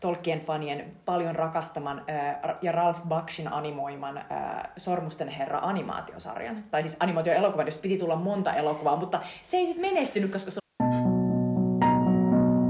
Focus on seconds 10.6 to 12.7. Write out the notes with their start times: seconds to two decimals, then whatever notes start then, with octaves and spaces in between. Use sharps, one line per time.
10.80 B2 A5
11.05 F#3
11.30 B2
11.56 F#3
11.81 B2 A#5
12.06 F#3
12.32 B2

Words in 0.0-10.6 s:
Tolkien-fanien paljon rakastaman ää, ja Ralph Bakshin animoiman ää, Sormusten herra animaatiosarjan. Tai siis animaatioelokuvan, jos piti tulla monta elokuvaa, mutta se ei sitten menestynyt, koska se